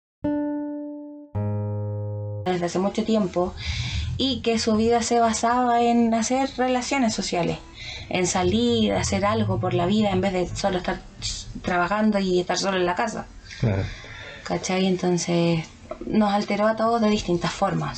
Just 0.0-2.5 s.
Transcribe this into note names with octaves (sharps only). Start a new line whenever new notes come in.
D4
G#2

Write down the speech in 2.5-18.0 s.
desde hace mucho tiempo y que su vida se basaba en hacer relaciones sociales, en salir, hacer algo por la vida en vez de solo estar trabajando y estar solo en la casa. claro. ¿Cachai? Entonces nos alteró a todos de distintas formas.